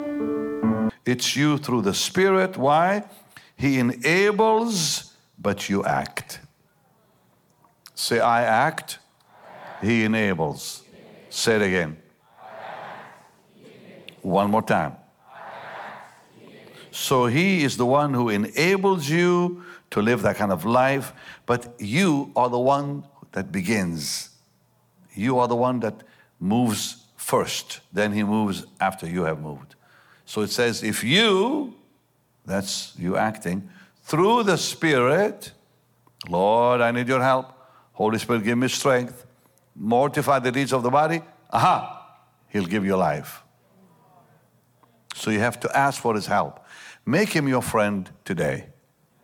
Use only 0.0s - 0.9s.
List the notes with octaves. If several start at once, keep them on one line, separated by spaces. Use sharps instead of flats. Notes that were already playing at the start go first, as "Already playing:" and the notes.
Already playing: D4
A3
A2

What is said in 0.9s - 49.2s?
it's you through the Spirit. Why? He enables, but you act. Say, I act, He enables. Say it again. One more time. So He is the one who enables you to live that kind of life, but you are the one that begins. You are the one that moves first, then He moves after you have moved. So it says, if you, that's you acting, through the Spirit, Lord, I need your help. Holy Spirit, give me strength. Mortify the deeds of the body. Aha, He'll give you life. So you have to ask for His help. Make Him your friend today.